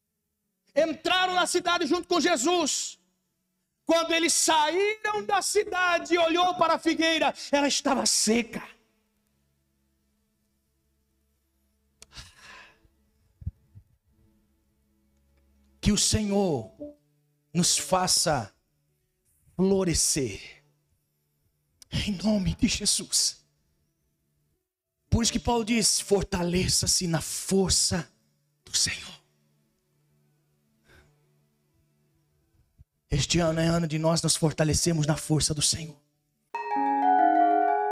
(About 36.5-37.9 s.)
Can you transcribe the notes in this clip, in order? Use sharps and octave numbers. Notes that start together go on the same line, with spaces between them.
G#4 A#5
G#5
C#4
G#5
G#4 F#5
D#4 F5
F5
G#4
F#5
G#4
G#5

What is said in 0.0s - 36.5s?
entraram na cidade junto com Jesus. Quando eles saíram da cidade e olhou para a figueira, ela estava seca. Que o Senhor nos faça florescer. Em nome de Jesus. Por isso que Paulo diz: fortaleça-se na força do Senhor. Este ano é ano de nós nos fortalecermos na força do Senhor.